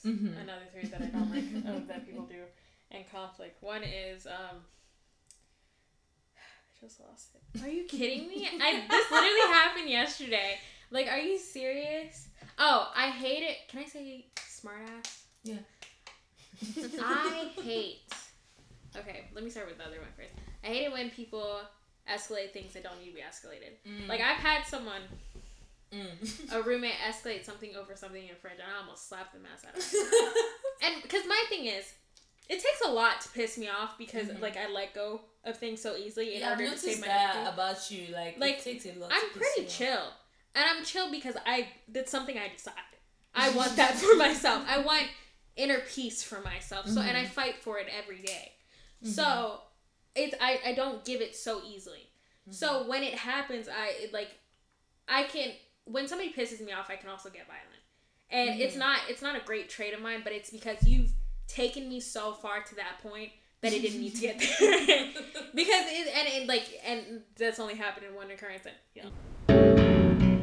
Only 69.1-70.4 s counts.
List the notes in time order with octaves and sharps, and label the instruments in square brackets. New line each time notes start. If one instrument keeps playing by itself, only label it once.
[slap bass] C2 G2 [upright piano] A3 C#4 G4
[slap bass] E1 B1 F#2
B1 F#3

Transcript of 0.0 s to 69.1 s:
Mhm. Another three that I don't like of that people do in conflict. One is um. I just lost it. Are you kidding me? I this literally happened yesterday. Like, are you serious? Oh, I hate it. Can I say smartass? Yeah. I hate. Okay, let me start with the other one first. I hate it when people escalate things that don't need to be escalated. Like I've had someone, Mm. a roommate, escalate something over something in a French, and I almost slapped the mess out of her. and because my thing is, it takes a lot to piss me off because Mhm. like I let go of things so easily in yeah, I've order to noticed save my that energy. about you. Like, Like, it takes a lot. I'm pretty you off. chill, and I'm chill because I did something I decided. I want that for myself. I want inner peace for myself. So and I Mm-hmm. fight for it every day. So it's I, I don't give it so easily. Mm-hmm. So when it happens, I it, like I can when somebody pisses me off, I can also get violent. And it's Mm-hmm. not it's not a great trait of mine, but it's because you've taken me so far to that point that it didn't need to get there. because it and it like and that's only happened in one occurrence and you know.